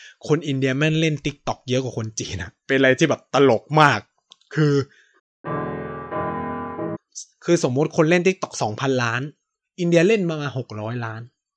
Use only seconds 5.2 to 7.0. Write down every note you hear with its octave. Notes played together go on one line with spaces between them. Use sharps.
E1 E2 D3 G#3
F#1 E2 B2 G#3
A2 E3 G#3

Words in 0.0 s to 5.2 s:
คนอินเดียแม่งเล่น Tik t o อกเยอะกว่าคนจีนนะเป็นอะไรที่แบบตลกมาก คือ